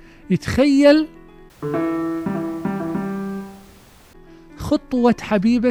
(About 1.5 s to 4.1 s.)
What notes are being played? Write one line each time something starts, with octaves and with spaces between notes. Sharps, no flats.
D3
E3
G3
E3
G3
E3
G3